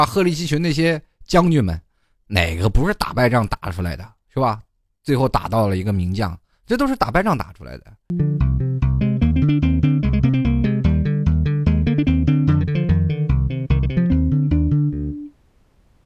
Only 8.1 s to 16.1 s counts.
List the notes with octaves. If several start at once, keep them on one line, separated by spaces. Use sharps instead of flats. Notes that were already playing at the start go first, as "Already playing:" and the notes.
Already playing: F3
D3
C2
C3
C2
C3 G#3
D#2 A#3
C4
D3
D4
D#2 C4
D3 C4
C2 G#3
G#3
C3 A#3
C4
C2 A#3
C3 G#3
D#2 G3
D3
D#2
D3
D#2 G#3
D3 A#3
D4
D#2 C4
D3 C4
F2 D3
D#3
D3
F3
F2 D#3
D3
C2
C3
C2 D#3
D#3
C3
F3
D#2 C4
D3
D#2 D4
D3
D2